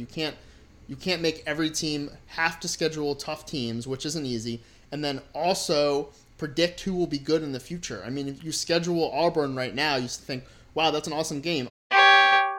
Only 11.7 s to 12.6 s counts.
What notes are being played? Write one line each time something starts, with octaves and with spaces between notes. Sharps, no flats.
G4 C#5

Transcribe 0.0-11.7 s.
You can't you can't make every team have to schedule tough teams, which isn't easy, and then also predict who will be good in the future. I mean, if you schedule Auburn right now, you think, wow, that's an awesome game.